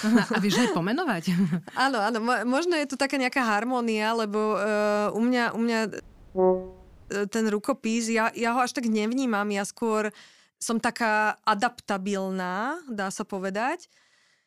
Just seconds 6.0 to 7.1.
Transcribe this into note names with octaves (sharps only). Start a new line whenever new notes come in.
F#3